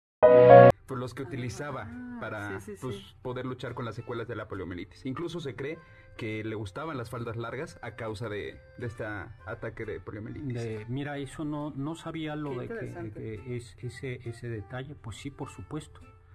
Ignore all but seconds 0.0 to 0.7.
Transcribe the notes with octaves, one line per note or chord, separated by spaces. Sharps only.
B2 F#3 C#4 B4 D#5
C#5 F5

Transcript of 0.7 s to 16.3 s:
pues, los que utilizaba ah, para pues, poder luchar con las secuelas de la poliomielitis. Incluso se cree que le gustaban las faldas largas a causa de, este ataque de poliomielitis. mira, eso no, no sabía lo de que, es ese, ese detalle. Pues sí, por supuesto.